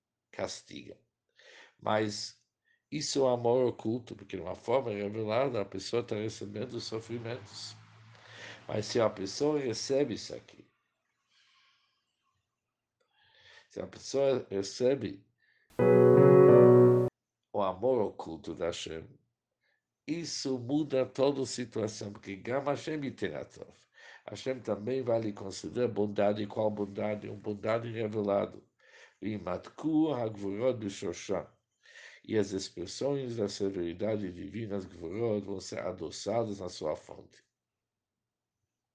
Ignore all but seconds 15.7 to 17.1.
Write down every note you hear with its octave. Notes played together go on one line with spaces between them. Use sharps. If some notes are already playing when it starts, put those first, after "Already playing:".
B2 F#3 G#4 B4
C#3 F#3
B2 F#3 B4 D5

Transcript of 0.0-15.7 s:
castiga. Mas isso é amor oculto, porque de uma forma revelada a pessoa está recebendo sofrimentos. Mas se a pessoa recebe isso aqui, se a pessoa recebe